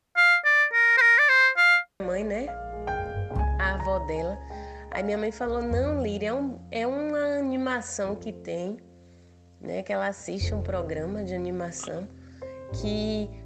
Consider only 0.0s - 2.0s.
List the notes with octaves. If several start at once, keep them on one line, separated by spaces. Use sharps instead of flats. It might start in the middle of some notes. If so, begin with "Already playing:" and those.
F5
D5
A#4
C5
A#4
D5
C5
F5